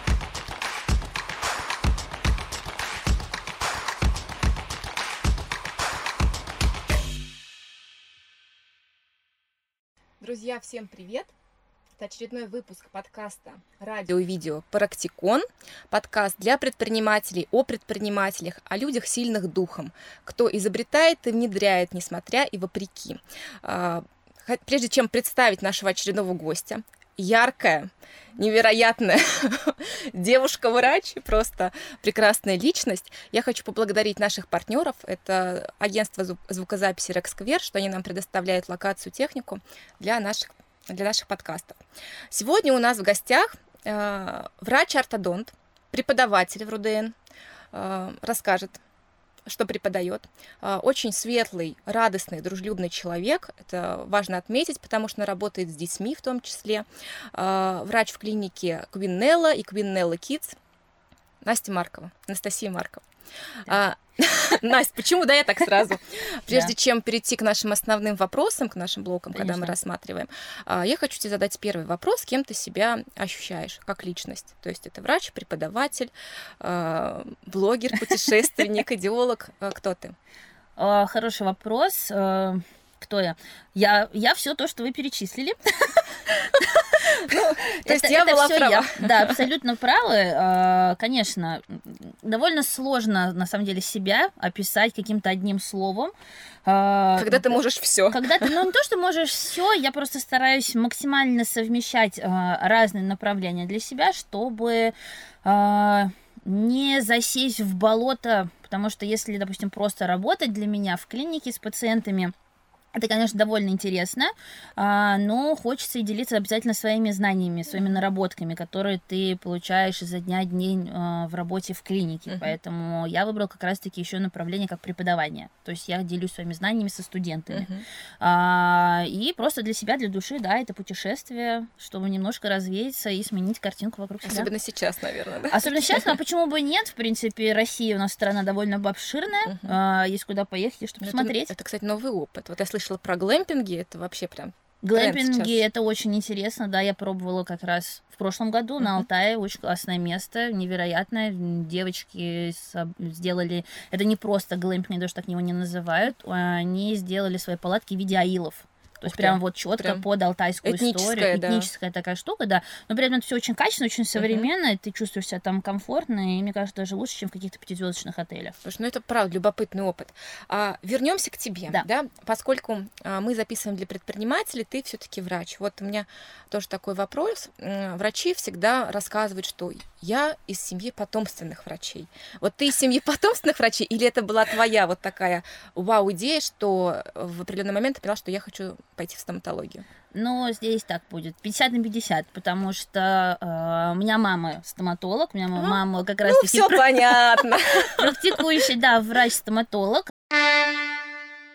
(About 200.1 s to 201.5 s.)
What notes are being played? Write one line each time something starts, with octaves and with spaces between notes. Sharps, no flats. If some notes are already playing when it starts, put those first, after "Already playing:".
D4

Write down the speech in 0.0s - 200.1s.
Друзья, всем привет! Это очередной выпуск подкаста «Радио и видео Практикон». Подкаст для предпринимателей, о предпринимателях, о людях сильных духом, кто изобретает и внедряет, несмотря и вопреки. А, Прежде чем представить нашего очередного гостя, яркая, невероятная девушка-врач, просто прекрасная личность. Я хочу поблагодарить наших партнеров. Это агентство зву- звукозаписи Рексквер, что они нам предоставляют локацию, технику для наших, для наших подкастов. Сегодня у нас в гостях э, врач-ортодонт, преподаватель в РУДН, э, расскажет, что преподает. Э, Очень светлый, радостный, дружелюбный человек. Это важно отметить, потому что он работает с детьми в том числе. Э, Врач в клинике Квиннелла и Квиннелла Kids. Настя Маркова, Анастасия Маркова. А, Настя, почему да я так сразу? Прежде Да. чем перейти к нашим основным вопросам, к нашим блокам, когда мы Конечно. рассматриваем, а, я хочу тебе задать первый вопрос, кем ты себя ощущаешь как личность? То есть это врач, преподаватель, а, блогер, путешественник, идеолог. А, Кто ты? Хороший вопрос. Кто я? Я, я все то, что вы перечислили. То есть я была права. Да, абсолютно правы. А, Конечно, довольно сложно, на самом деле, себя описать каким-то одним словом. А, Когда ты можешь все. Когда ты, ну не то, что можешь все, я просто стараюсь максимально совмещать а, разные направления для себя, чтобы не засесть в болото, потому что если, допустим, просто работать для меня в клинике с пациентами, это, конечно, довольно интересно, а, но хочется и делиться обязательно своими знаниями, своими наработками, которые ты получаешь изо дня в день а, в работе в клинике. Мгм. Поэтому я выбрала как раз-таки еще направление как преподавание. То есть я делюсь своими знаниями со студентами. А, и просто для себя, для души, да, это путешествие, чтобы немножко развеяться и сменить картинку вокруг себя. Особенно сейчас, наверное, да? Особенно сейчас, но почему бы нет? В принципе, Россия у нас страна довольно обширная, а, есть куда поехать, чтобы Это- посмотреть. Это, кстати, новый опыт. Вот я слышала про глэмпинги, это вообще прям Глэмпинги это очень интересно, да, я пробовала как раз в прошлом году на. Алтае, очень классное место, невероятное, девочки сделали, это не просто глэмпинг, даже так его не называют, а они сделали свои палатки в виде аилов. То есть прям вот четко прям под алтайскую этническая, историю, да. этническая такая штука, да. Но при этом это все очень качественно, очень современно, и ты чувствуешь себя там комфортно, и мне кажется, даже лучше, чем в каких-то пятизвездочных отелях. Слушай, ну это правда любопытный опыт. А, вернемся к тебе, Да. поскольку а, мы записываем для предпринимателей, ты все-таки врач. Вот у меня тоже такой вопрос. Врачи всегда рассказывают, что я из семьи потомственных врачей. Вот ты из семьи потомственных врачей, или это была твоя вот такая вау-идея, что в определенный момент ты поняла, что я хочу пойти в стоматологию? Но здесь так будет, 50 на 50, потому что э, у меня мама стоматолог, у меня А, мама как Ну, раз-таки все понятно. практикующий, да, врач-стоматолог.